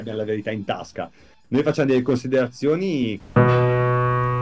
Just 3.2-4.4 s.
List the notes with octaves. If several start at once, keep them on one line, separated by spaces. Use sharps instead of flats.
B2